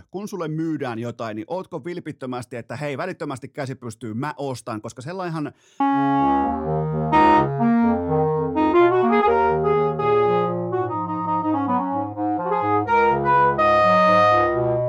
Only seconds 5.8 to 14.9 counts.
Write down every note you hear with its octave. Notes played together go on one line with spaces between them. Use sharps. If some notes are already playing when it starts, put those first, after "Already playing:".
Already playing: C#4
C#3
C#2
D#2
D#3
D#2
C#2 D#4
C#3
A#3
F2
D#3
F2
C#2 D#4
F4
B2
F#4
A#3
G#4
G#4
D#2 A#4
D#3
G#4
D#2
A#2 G#4
F3
A#2
G#2 F#4
D#4
F3
D#4
G#2
D#4
G#2 D#4
C#4
F#3 B3
C#4
G#2
G#2
F3
F#4
G#4
G#2
C#2 A#4
C#3
B4
C#2
G#2 D#5
F#3
G#2
C#2
B2